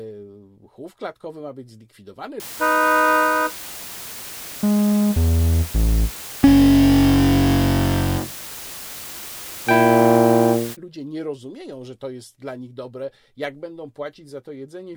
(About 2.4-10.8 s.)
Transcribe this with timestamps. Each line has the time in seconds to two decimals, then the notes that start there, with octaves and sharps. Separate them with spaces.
2.60 D#4 B4
4.63 G#3
5.16 E2
5.74 A1
6.44 F#1 C#4
9.68 A#2 E4 G5